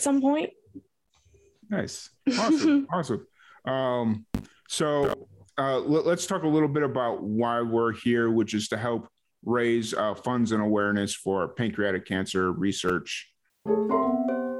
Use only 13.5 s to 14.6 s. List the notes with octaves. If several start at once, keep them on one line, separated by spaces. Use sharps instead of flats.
A3 G#4 A4
C4 A4 A#4 E5 C6
B3
G4 C5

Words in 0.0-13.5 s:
some point. Nice. Awesome. awesome. Um, so uh, let, us talk a little bit about why we're here, which is to help raise uh, funds and awareness for pancreatic cancer research